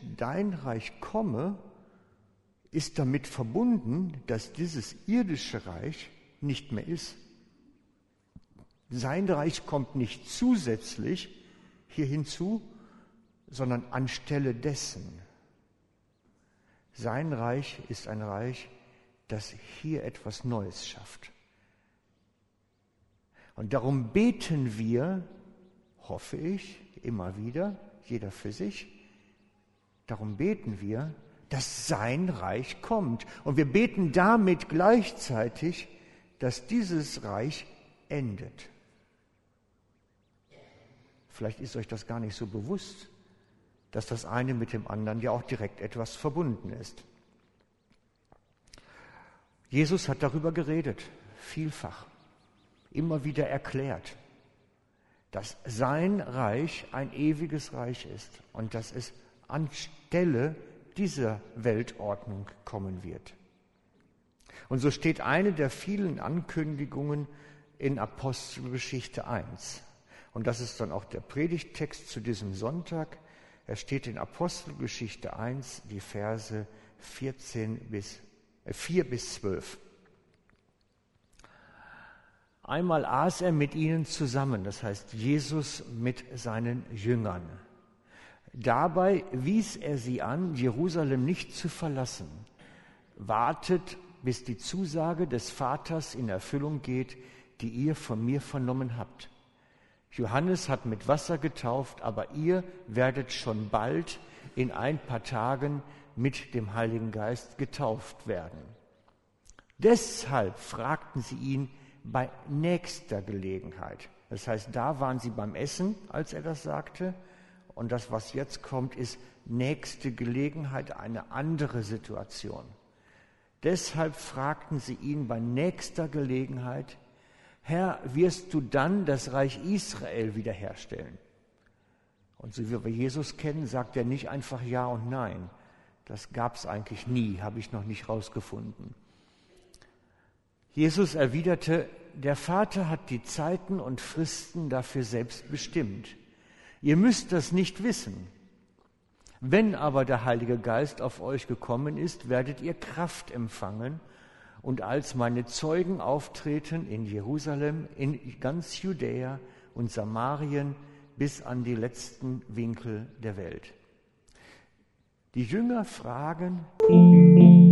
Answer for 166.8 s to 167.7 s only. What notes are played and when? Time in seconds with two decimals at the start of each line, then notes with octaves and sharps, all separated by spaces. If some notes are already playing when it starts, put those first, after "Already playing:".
Already playing: A4
166.89 F3 A3
167.13 D3
167.37 F3 A3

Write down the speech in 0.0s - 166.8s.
dein Reich komme, ist damit verbunden, dass dieses irdische Reich nicht mehr ist. Sein Reich kommt nicht zusätzlich hier hinzu, sondern anstelle dessen. Sein Reich ist ein Reich, das hier etwas Neues schafft. Und darum beten wir, hoffe ich, immer wieder, jeder für sich, darum beten wir, dass sein Reich kommt. Und wir beten damit gleichzeitig, dass dieses Reich endet. Vielleicht ist euch das gar nicht so bewusst, dass das eine mit dem anderen ja auch direkt etwas verbunden ist. Jesus hat darüber geredet, vielfach, immer wieder erklärt, dass sein Reich ein ewiges Reich ist und dass es anstelle dieser Weltordnung kommen wird. Und so steht eine der vielen Ankündigungen in Apostelgeschichte 1. Und das ist dann auch der Predigttext zu diesem Sonntag. Er steht in Apostelgeschichte 1, die Verse 14 bis, 4 bis 12. Einmal aß er mit ihnen zusammen, das heißt Jesus mit seinen Jüngern. Dabei wies er sie an, Jerusalem nicht zu verlassen. Wartet, bis die Zusage des Vaters in Erfüllung geht, die ihr von mir vernommen habt. Johannes hat mit Wasser getauft, aber ihr werdet schon bald in ein paar Tagen mit dem Heiligen Geist getauft werden. Deshalb fragten sie ihn bei nächster Gelegenheit. Das heißt, da waren sie beim Essen, als er das sagte, und das, was jetzt kommt, ist nächste Gelegenheit, eine andere Situation. Deshalb fragten sie ihn bei nächster Gelegenheit, Herr, wirst du dann das Reich Israel wiederherstellen? Und so wie wir Jesus kennen, sagt er nicht einfach Ja und Nein. Das gab es eigentlich nie, habe ich noch nicht rausgefunden. Jesus erwiderte, der Vater hat die Zeiten und Fristen dafür selbst bestimmt. Ihr müsst das nicht wissen. Wenn aber der Heilige Geist auf euch gekommen ist, werdet ihr Kraft empfangen und als meine Zeugen auftreten in Jerusalem, in ganz Judäa und Samarien bis an die letzten Winkel der Welt. Die Jünger fragen,